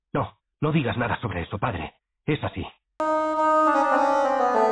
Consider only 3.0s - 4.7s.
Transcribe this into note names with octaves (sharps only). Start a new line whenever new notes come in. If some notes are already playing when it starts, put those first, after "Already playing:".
Already playing: D#4
D#4
D4
C#4
D4
C4
C#4
C4
B3
A3